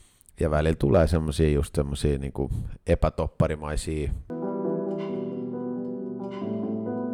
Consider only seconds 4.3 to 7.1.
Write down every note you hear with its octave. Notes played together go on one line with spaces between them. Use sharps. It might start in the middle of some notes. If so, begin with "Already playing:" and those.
Already playing: E3 B3 E4
G3
E3
G3
B2
B2
B3
G3
B2
G3
A2
A2
B3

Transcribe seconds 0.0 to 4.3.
ja välillä tulee semmoisia just semmoisia niinku epätopparimaisia